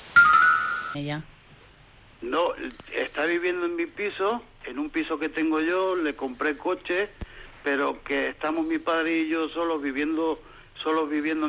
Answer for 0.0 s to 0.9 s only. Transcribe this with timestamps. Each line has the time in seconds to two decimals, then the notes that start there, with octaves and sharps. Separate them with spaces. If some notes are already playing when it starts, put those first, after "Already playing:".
0.16 F6
0.25 D#6
0.33 E6
0.42 F#6